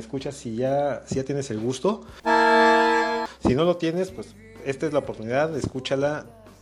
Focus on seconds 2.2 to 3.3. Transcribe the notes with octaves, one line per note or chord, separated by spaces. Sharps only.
A#3 E4 A#4 G#5 A5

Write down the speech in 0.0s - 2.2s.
escuchas, si ya, si ya tienes el gusto.